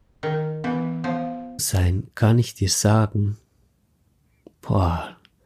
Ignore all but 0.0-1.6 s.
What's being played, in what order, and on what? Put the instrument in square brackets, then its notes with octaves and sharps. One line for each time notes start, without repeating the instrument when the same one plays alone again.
[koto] D#3 [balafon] A#4
[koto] E3 [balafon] B3
[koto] F3 [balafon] B3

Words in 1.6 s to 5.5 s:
sein, kann ich dir sagen, boah,